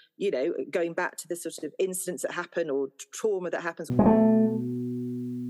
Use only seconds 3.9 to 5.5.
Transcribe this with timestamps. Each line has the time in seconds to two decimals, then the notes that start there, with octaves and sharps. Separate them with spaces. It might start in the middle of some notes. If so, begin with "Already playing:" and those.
Already playing: B2
3.99 G#3
4.06 A3